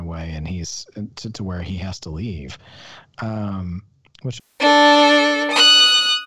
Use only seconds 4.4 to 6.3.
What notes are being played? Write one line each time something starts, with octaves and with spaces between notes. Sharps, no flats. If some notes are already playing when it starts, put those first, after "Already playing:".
D4 A4
D#6 F#6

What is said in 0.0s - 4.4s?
a way, and he's to, to where he has to leave, um, which